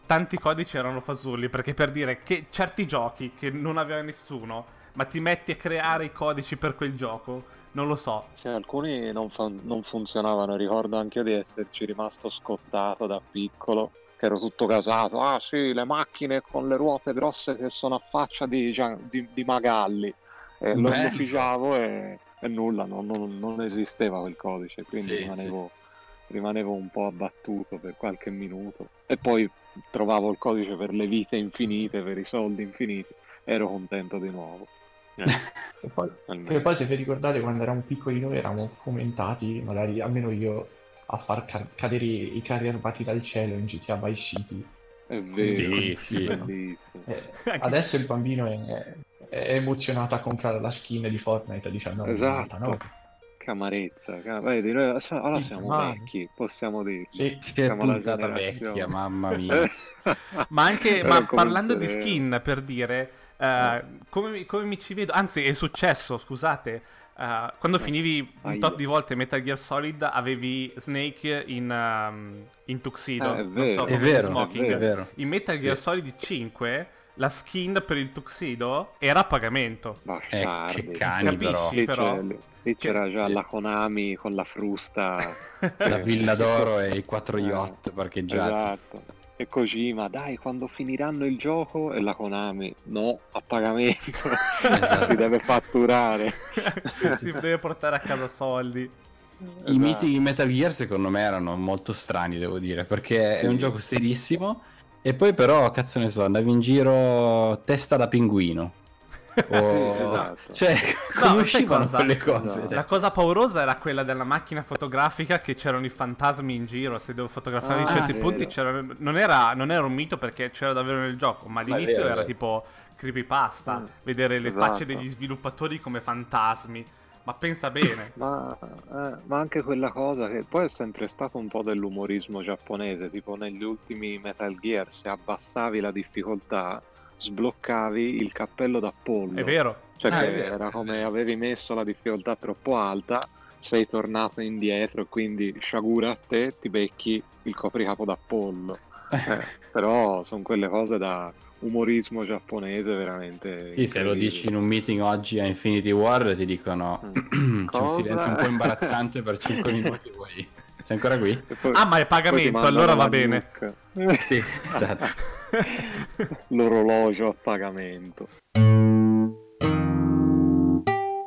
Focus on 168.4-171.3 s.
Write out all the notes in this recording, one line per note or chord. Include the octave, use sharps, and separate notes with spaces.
A2
F2 D#3
G4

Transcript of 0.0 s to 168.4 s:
Tanti codici erano fasulli. Perché per dire che certi giochi che non aveva nessuno, ma ti metti a creare i codici per quel gioco, non lo so. Sì, alcuni non, fun- non funzionavano. Ricordo anche io di esserci rimasto scottato da piccolo. Che ero tutto casato. Ah, sì, le macchine con le ruote grosse che sono a faccia di, di- di Magalli. E lo Bello. ufficiavo e, e nulla, non, non- non esisteva quel codice. Quindi Sì, rimanevo, rimanevo un po' abbattuto per qualche minuto. E poi trovavo il codice per le vite infinite, per i soldi infiniti. Ero contento di nuovo. Eh, E poi, e poi se vi ricordate quando eravamo piccoli noi eravamo fomentati, magari almeno io, a far ca- cadere i carri armati dal cielo in GTA Vice City. È vero, Sì, sì. bellissimo. Eh, Anche- adesso il bambino è, è emozionato a comprare la skin di Fortnite a 19,99. Esatto. Che amarezza. Che- Vedi, noi allora siamo ma- vecchi, possiamo dirlo. Sì. Che Siamo la generazione. vecchia, mamma mia. Ma anche ma parlando di skin, per dire, eh, come, mi- come mi ci vedo, anzi è successo, scusate, eh, quando finivi un tot di volte Metal Gear Solid avevi Snake in, um, in tuxedo, Eh, è non vero. so, È come vero, smoking. è vero. In Metal Gear Sì. Solid 5 la skin per il tuxedo era a pagamento. Bastardi. Eh, che cani Capisci? però. Lì, però. lì- c'era già la Konami con la frusta. La Villa d'Oro e i quattro Eh, yacht parcheggiati. Esatto. E Kojima, dai, quando finiranno il gioco e la Konami, no, a pagamento, Esatto. si deve fatturare. si deve portare a casa soldi. I Esatto. miti di Metal Gear secondo me erano molto strani, devo dire, perché Sì. è un gioco serissimo e poi però, cazzo ne so, andavi in giro testa da pinguino. O... esatto. Cioè, No, uscivano cosa? quelle cose? Esatto. Cioè, La cosa paurosa era quella della macchina fotografica che c'erano i fantasmi in giro, se devo fotografare Ah, in certi punti c'era- non, era, non era un mito perché c'era davvero nel gioco, ma Ma all'inizio vero, era tipo creepypasta, Mm. vedere le Esatto. facce degli sviluppatori come fantasmi, ma pensa bene. Ma, eh, ma anche quella cosa che poi è sempre stato un po' dell'umorismo giapponese, tipo negli ultimi Metal Gear, se abbassavi la difficoltà, sbloccavi il cappello d'Apollo. È vero. Cioè Ah, che è vero. era come avevi messo la difficoltà troppo alta, sei tornato indietro e quindi sciagura a te, ti becchi il copricapo d'Apollo. Eh, però sono quelle cose da umorismo giapponese veramente. Sì, se lo dici in un meeting oggi a Infinity War ti dicono Mm. c'è un silenzio un po' imbarazzante per 5 minuti, vuoi... Sei ancora qui? Poi- Ah, ma è poi pagamento, allora va bene. Sì, esatto. L'orologio a pagamento.